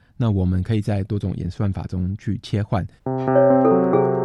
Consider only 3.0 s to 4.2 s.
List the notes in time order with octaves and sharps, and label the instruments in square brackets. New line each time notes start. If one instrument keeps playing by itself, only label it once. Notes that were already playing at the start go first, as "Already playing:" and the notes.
[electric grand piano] C3
C3
[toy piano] C#5
[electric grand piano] C4
[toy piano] A4
[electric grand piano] F#3
[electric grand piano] C3 [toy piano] G#4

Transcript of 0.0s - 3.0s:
那我们可以在多种演算法中去切换，